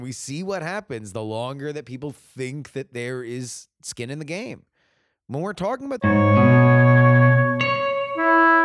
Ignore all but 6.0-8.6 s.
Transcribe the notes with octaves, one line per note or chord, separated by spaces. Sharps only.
G#2 C#5
B2
C#5
E4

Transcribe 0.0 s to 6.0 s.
we see what happens the longer that people think that there is skin in the game. When we're talking about